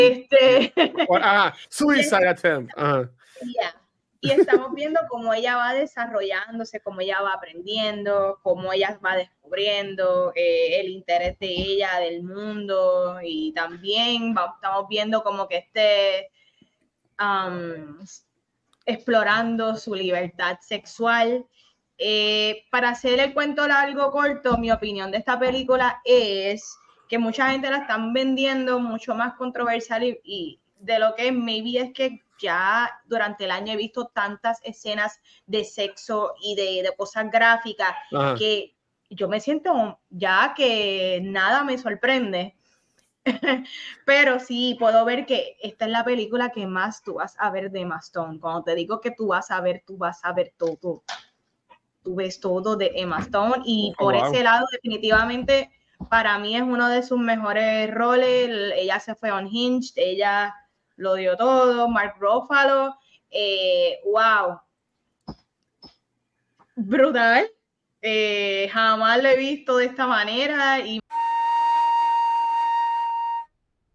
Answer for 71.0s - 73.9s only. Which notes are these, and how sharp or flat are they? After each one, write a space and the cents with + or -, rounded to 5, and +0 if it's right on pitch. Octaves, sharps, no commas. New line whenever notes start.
A#5 +0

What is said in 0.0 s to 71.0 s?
Este... Ah, suicide attempt. Y estamos viendo cómo ella va desarrollándose, cómo ella va aprendiendo, cómo ella va descubriendo eh, el interés de ella, del mundo, y también estamos viendo como que esté explorando su libertad sexual. Eh, para hacer el cuento largo corto, mi opinión de esta película es que mucha gente la están vendiendo mucho más controversial y, y de lo que maybe es que ya durante el año he visto tantas escenas de sexo y de, cosas gráficas que yo me siento ya que nada me sorprende. Pero sí, puedo ver que esta es la película que más tú vas a ver de Emma Cuando te digo que tú vas a ver, tú vas a ver todo. Tú ves todo de Emma Stone y oh, por ese lado definitivamente para mí es uno de sus mejores roles. Ella se fue unhinged, ella lo dio todo, Mark Ruffalo, eh, wow, brutal. Eh, jamás lo he visto de esta manera y